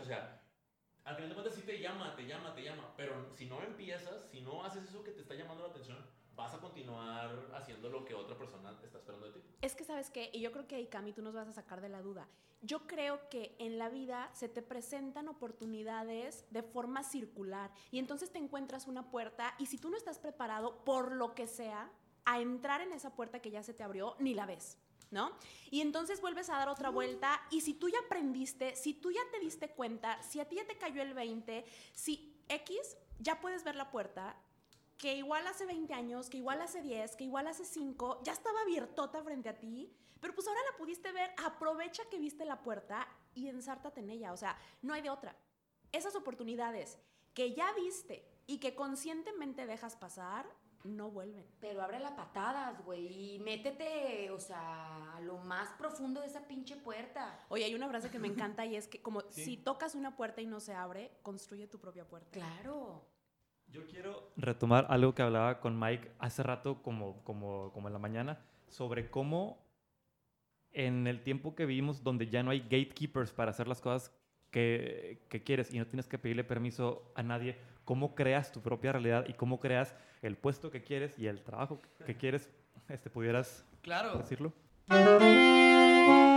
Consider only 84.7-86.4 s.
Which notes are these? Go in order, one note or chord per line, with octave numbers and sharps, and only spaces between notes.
G3 F#4
G#3
A3 F4
C4
C#4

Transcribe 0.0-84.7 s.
O sea, al final de cuentas sí te llama, te llama, te llama, pero si no empiezas, si no haces eso que te está llamando la atención, vas a continuar haciendo lo que otra persona está esperando de ti. Es que, ¿sabes qué? Y yo creo que ahí, Cami, tú nos vas a sacar de la duda. Yo creo que en la vida se te presentan oportunidades de forma circular y entonces te encuentras una puerta y si tú no estás preparado, por lo que sea, a entrar en esa puerta que ya se te abrió, ni la ves. ¿No? Y entonces vuelves a dar otra vuelta y si tú ya aprendiste, si tú ya te diste cuenta, si a ti ya te cayó el 20, si X, ya puedes ver la puerta que igual hace 20 años, que igual hace 10, que igual hace 5, ya estaba abiertota frente a ti, pero pues ahora la pudiste ver, aprovecha que viste la puerta y ensártate en ella, o sea, no hay de otra. Esas oportunidades que ya viste y que conscientemente dejas pasar, no vuelven. Pero abre las patadas, güey, y métete, o sea, a lo más profundo de esa pinche puerta. Oye, hay una frase que me encanta y es que como Sí. si tocas una puerta y no se abre, construye tu propia puerta. Claro. Yo quiero retomar algo que hablaba con Mike hace rato, como, como, como en la mañana, sobre cómo en el tiempo que vivimos, donde ya no hay gatekeepers para hacer las cosas que, que quieres y no tienes que pedirle permiso a nadie, cómo creas tu propia realidad y cómo creas el puesto que quieres y el trabajo que quieres, este, ¿pudieras Claro. decirlo?